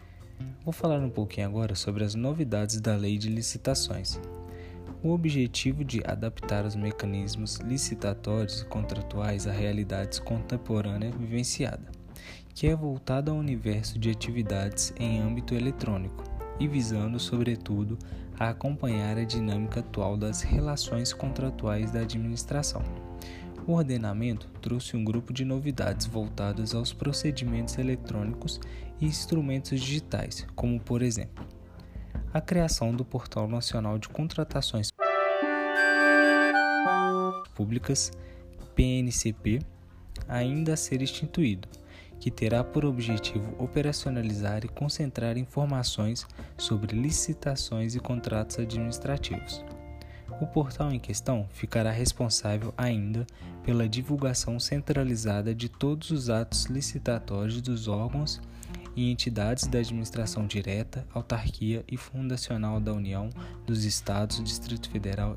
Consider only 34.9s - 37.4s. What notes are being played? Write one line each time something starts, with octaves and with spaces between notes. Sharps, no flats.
F#4 G4 D5 E5
D4
G6
G5 F#6
F#3 D6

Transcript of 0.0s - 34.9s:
Vou falar um pouquinho agora sobre as novidades da Lei de Licitações o objetivo de adaptar os mecanismos licitatórios e contratuais à realidades contemporânea vivenciada, que é voltada ao universo de atividades em âmbito eletrônico e visando, sobretudo, a acompanhar a dinâmica atual das relações contratuais da administração. O ordenamento trouxe um grupo de novidades voltadas aos procedimentos eletrônicos e instrumentos digitais, como por exemplo, a criação do Portal Nacional de Contratações